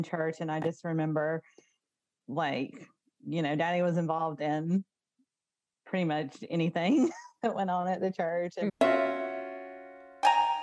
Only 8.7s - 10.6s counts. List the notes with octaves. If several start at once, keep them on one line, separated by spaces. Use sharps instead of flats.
C#4 F4 F#4 E5
G5 G#5 A#5